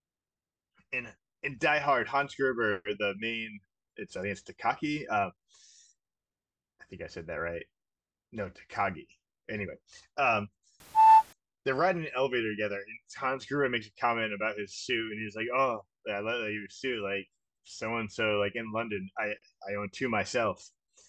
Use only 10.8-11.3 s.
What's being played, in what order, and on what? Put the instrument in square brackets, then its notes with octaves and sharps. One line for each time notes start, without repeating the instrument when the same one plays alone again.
[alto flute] A5